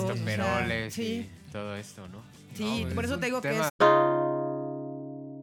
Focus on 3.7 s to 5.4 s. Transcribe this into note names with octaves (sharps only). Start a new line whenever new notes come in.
C#3 D#4 F4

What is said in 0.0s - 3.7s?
Estos o sea, peroles sí, y todo esto, ¿no? sí, No, por es eso te digo que